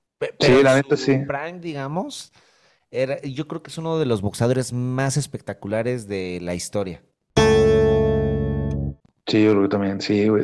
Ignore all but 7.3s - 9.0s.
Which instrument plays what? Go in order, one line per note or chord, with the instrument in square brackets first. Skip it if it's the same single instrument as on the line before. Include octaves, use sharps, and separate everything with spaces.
[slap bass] C#2 F#2 A2 [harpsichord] A3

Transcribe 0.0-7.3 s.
Sí, la neta, sí. Prime, digamos, era, yo creo que es uno de los boxeadores más espectaculares de la historia.